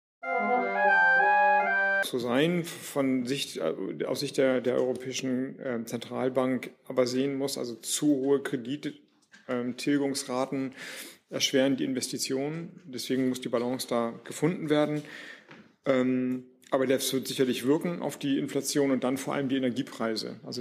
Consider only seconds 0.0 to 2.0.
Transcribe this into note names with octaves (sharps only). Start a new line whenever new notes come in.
C4 F5
B3
G#3
B3
F3
G3 F5
G#5
F3 G5
G3 G#5
F5
G3 G5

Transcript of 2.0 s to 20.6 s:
so sein, von Sicht, äh, aus Sicht der, der Europäischen äh, Zentralbank aber sehen muss, also zu hohe Kredite, ähm, Tilgungsraten erschweren die Investitionen. Deswegen muss die Balance da gefunden werden. Ähm, aber das wird sicherlich wirken auf die Inflation und dann vor allem die Energiepreise. Also